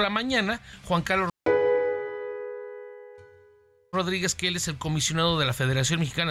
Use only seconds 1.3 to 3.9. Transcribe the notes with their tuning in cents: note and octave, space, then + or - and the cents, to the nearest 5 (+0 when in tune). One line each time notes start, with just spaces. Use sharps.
G#4 +0 B4 +0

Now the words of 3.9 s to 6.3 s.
Rodríguez, que él es el comisionado de la Federación Mexicana